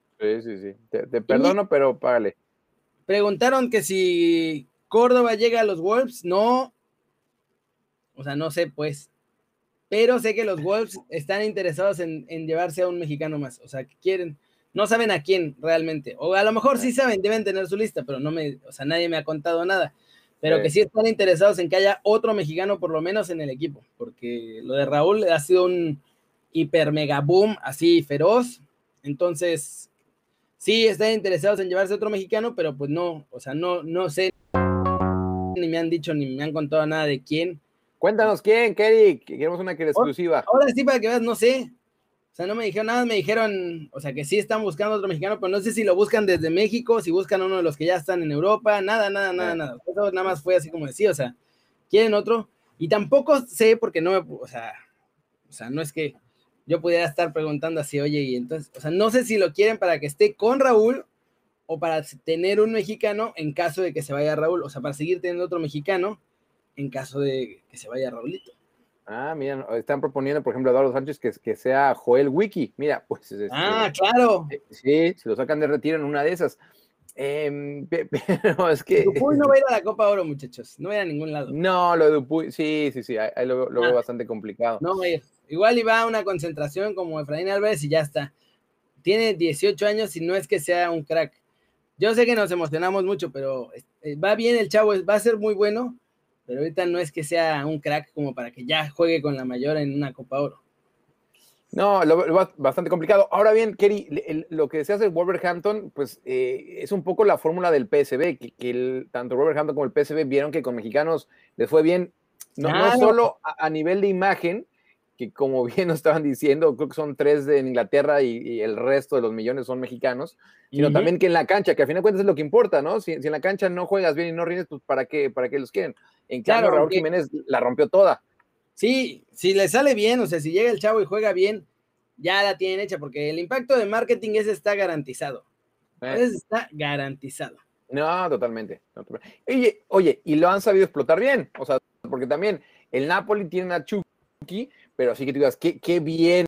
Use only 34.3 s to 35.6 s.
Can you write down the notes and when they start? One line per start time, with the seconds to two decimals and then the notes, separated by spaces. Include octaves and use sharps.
34.54 F#2 C5
34.85 C#5
35.00 F#2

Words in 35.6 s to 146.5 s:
ni me han dicho, ni me han contado nada de quién. Cuéntanos quién, Kerry, que queremos una que exclusiva. Ahora sí, para que veas, no sé. O sea, no me dijeron nada, me dijeron, o sea, que sí están buscando otro mexicano, pero no sé si lo buscan desde México, si buscan uno de los que ya están en Europa, nada, nada, nada, nada. Eso nada más fue así como decía, o sea, quieren otro. Y tampoco sé, porque no me, o sea, o sea, no es que yo pudiera estar preguntando así, oye, y entonces, o sea, no sé si lo quieren para que esté con Raúl o para tener un mexicano en caso de que se vaya Raúl, o sea, para seguir teniendo otro mexicano en caso de que se vaya Raúlito. Ah, mira, están proponiendo, por ejemplo, a Eduardo Sánchez que, que sea Joel Wiki. Mira, pues este, Ah, claro. eh, sí, se lo sacan de retiro en una de esas. Pe- pero es que. Dupuy no va a ir a la Copa Oro, muchachos. No va a ir a ningún lado. No, lo de Dupuy, sí, sí, sí, ahí, ahí lo, lo veo Ah. bastante complicado. No va a ir. Igual iba a una concentración como Efraín Álvarez y ya está. Tiene 18 años y no es que sea un crack. Yo sé que nos emocionamos mucho, pero eh, va bien el chavo, va a ser muy bueno, pero ahorita no es que sea un crack como para que ya juegue con la mayor en una Copa Oro. No, lo, lo va- bastante complicado. Ahora bien, Kerry, el- lo que se hace el Wolverhampton, pues eh, es un poco la fórmula del PSB, que, que el- tanto Wolverhampton como el PSB vieron que con mexicanos les fue bien, no, no Claro. solo a, a nivel de imagen, que como bien nos estaban diciendo, creo que son tres de Inglaterra y, y el resto de los millones son mexicanos, sino también que en la cancha, que a fin de cuentas es lo que importa, ¿no? Si, si en la cancha no juegas bien y no rindes, pues ¿para qué, para qué los quieren? En Claro, cambio, Raúl Jiménez la rompió toda. Sí, si le sale bien, o sea, si llega el chavo y juega bien, ya la tienen hecha, porque el impacto de marketing ese está garantizado. Eh. Ese está garantizado. No, totalmente. Oye, oye, y lo han sabido explotar bien. O sea, porque también el Napoli tiene a Chucky, pero así que tú digas, qué, qué bien.